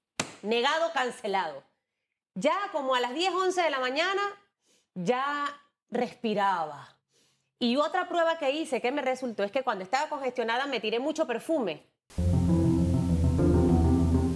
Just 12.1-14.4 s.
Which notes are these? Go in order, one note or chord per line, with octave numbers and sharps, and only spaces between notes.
F2
C3
F2 E3
C3
F2
C3
E2
C3
E2 D3 F3
C3
E2
C3
E2
C3